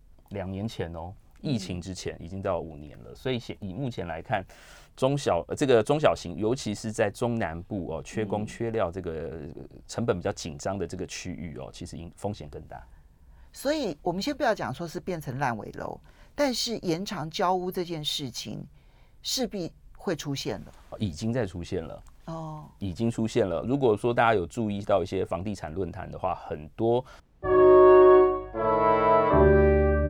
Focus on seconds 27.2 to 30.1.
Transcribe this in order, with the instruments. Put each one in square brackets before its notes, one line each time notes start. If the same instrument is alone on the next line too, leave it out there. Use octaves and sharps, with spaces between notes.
[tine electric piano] G1 [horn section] D#4 F#4 C#5
[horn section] A2 D#3 E4
[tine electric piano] D2 D4 D5 [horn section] G4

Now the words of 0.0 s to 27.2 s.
两年前哦。疫情之前已经到五年了，所以现以目前来看，中小这个中小型，尤其是在中南部哦，缺工缺料，这个成本比较紧张的这个区域哦，其实应风险更大。所以我们先不要讲说是变成烂尾楼，但是延长交屋这件事情势必会出现了，已经在出现了哦，已经出现了。如果说大家有注意到一些房地产论坛的话，很多